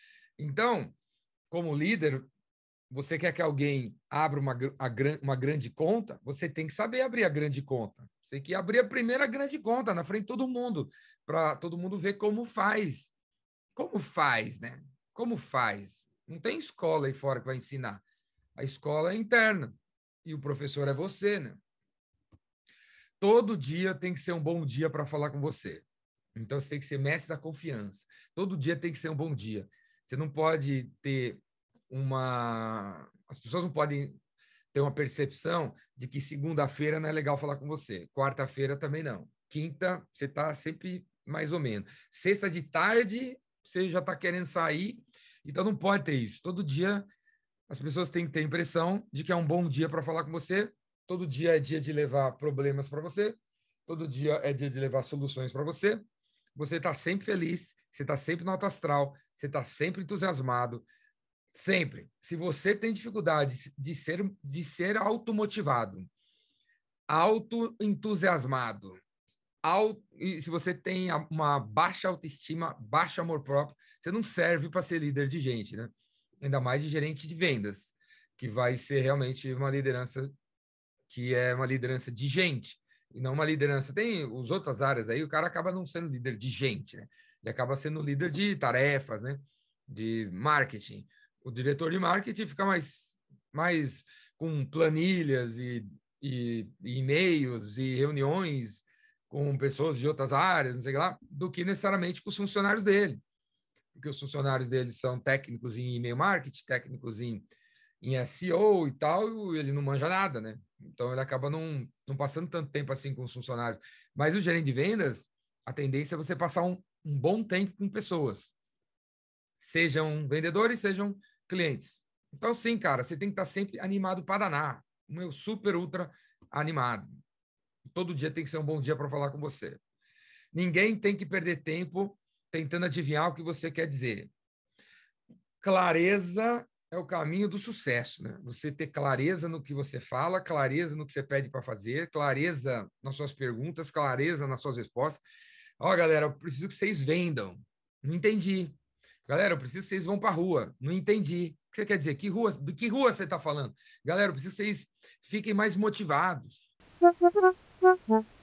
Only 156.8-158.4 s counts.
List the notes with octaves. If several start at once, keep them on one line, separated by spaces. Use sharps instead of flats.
F4
F4
G#4
F#4
F#4
A3